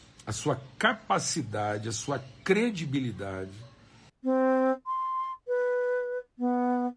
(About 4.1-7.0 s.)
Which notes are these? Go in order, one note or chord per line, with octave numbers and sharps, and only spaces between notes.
C4
C6
B4
B3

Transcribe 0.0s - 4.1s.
a sua capacidade, a sua credibilidade,